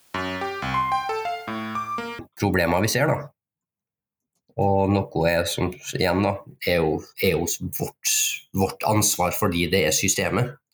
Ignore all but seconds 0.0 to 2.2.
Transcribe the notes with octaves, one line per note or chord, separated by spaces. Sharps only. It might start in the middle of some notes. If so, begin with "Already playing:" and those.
F#2
G4
C2
C6
G5
A4
F5
A2
D6
A#3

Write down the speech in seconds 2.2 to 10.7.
problemene vi ser. da. Og noe er som igjen da, er jo, er jo vårt, vårt, ansvar fordi det er systemet